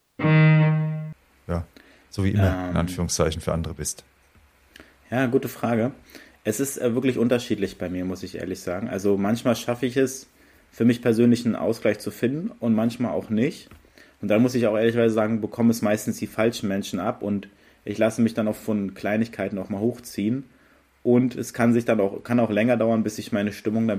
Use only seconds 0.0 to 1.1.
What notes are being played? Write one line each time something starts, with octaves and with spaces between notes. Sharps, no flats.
D#3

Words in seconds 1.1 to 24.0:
ja, so wie immer ähm, in Anführungszeichen für andere bist? Ja, gute Frage. Es ist äh, wirklich unterschiedlich bei mir, muss ich ehrlich sagen. Also manchmal schaffe ich es, für mich persönlich einen Ausgleich zu finden und manchmal auch nicht. Und dann muss ich auch ehrlicherweise sagen, bekomme es meistens die falschen Menschen ab und ich lasse mich dann auch von Kleinigkeiten auch mal hochziehen. Und es kann sich dann auch, kann auch länger dauern, bis sich meine Stimmung dann